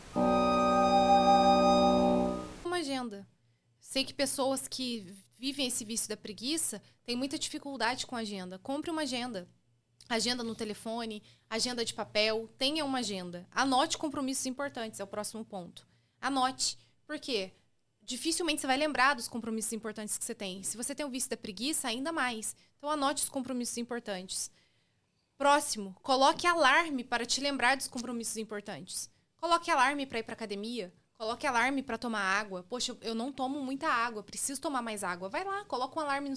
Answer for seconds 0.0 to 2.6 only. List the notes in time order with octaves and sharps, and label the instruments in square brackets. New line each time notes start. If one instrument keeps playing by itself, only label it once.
[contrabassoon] B1 [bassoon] D4 [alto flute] G5 [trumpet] D#6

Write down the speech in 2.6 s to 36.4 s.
uma agenda. Sei que pessoas que vivem esse vício da preguiça têm muita dificuldade com agenda. Compre uma agenda. Agenda no telefone, agenda de papel, tenha uma agenda. Anote compromissos importantes, é o próximo ponto. Anote. Por quê? dificilmente você vai lembrar dos compromissos importantes que você tem. Se você tem o vício da preguiça, ainda mais. Então anote os compromissos importantes. Próximo, coloque alarme para te lembrar dos compromissos importantes. Coloque alarme para ir para academia, coloque alarme para tomar água. Poxa, eu não tomo muita água, preciso tomar mais água. Vai lá, coloca um alarme no